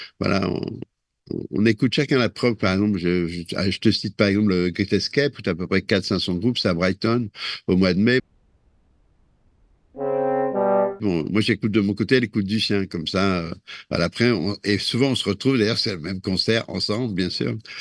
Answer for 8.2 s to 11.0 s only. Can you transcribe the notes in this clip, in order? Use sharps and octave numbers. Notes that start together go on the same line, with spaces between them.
C#3 C4
B2 G3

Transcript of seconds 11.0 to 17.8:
Bon, moi, j'écoute de mon côté, elle écoute du sien, comme ça. Euh, après, et souvent, on se retrouve, d'ailleurs, c'est le même concert ensemble, bien sûr,